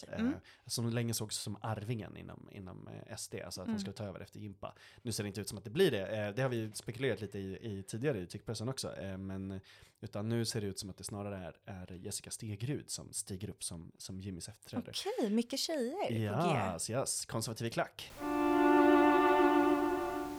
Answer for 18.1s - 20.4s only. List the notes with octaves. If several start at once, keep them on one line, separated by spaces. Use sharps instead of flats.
D4 F4 F#4